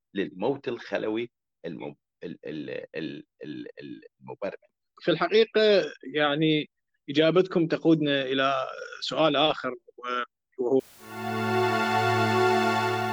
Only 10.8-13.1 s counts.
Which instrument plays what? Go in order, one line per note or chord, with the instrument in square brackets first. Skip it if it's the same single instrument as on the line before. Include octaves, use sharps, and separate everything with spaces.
[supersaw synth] A2 F#4 F5 A5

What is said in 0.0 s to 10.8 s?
للموت الخلوي المبرمج. في الحقيقة يعني إجابتكم تقودنا إلى سؤال آخر وهو